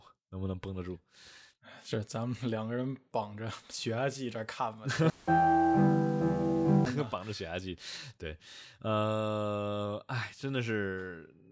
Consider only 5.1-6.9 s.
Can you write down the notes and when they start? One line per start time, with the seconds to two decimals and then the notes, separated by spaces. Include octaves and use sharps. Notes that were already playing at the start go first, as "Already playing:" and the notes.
5.27 E2 G5
5.74 D3 G3 B3
6.21 E2
6.65 D3 G3